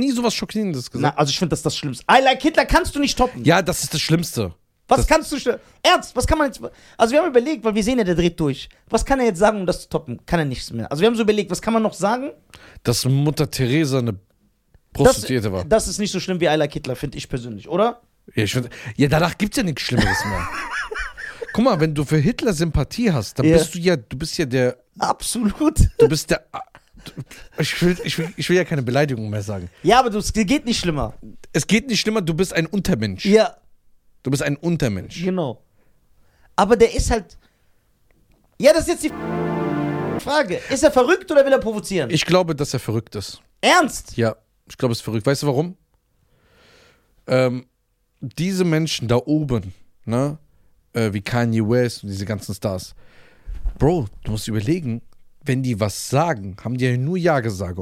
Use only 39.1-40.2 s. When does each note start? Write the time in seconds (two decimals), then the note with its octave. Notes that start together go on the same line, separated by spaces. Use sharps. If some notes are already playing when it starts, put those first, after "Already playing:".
Already playing: E2 E3 A3 D4 F4
39.40 D3 G3 D4 F4
39.87 G2 F3 A#3 E4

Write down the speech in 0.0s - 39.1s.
nie sowas Schockierendes Na, gesagt? also ich finde das das Schlimmste. I like Hitler kannst du nicht toppen. Ja, das ist das Schlimmste. Was das, kannst du Ernst, was kann man jetzt. Also, wir haben überlegt, weil wir sehen ja, der dreht durch. Was kann er jetzt sagen, um das zu toppen? Kann er nichts mehr. Also, wir haben so überlegt, was kann man noch sagen? Dass Mutter Teresa eine Prostituierte war. das ist nicht so schlimm wie like Hitler, finde ich persönlich, oder? Ja, ich find, ja, danach gibt's ja nichts Schlimmeres mehr. Guck mal, wenn du für Hitler Sympathie hast, dann Ja. bist du ja, du bist ja der, Absolut. du bist der. Ich will, ich, will, ich will ja keine Beleidigung mehr sagen. Ja, aber du, es geht nicht schlimmer. Es geht nicht schlimmer, du bist ein Untermensch. Ja, Du bist ein Untermensch. genau. Aber der ist halt. Ja, das ist jetzt die